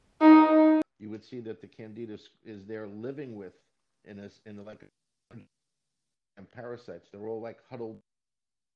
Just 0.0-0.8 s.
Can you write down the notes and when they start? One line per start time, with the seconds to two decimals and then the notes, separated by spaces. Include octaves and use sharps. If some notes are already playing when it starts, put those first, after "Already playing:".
0.21 D#4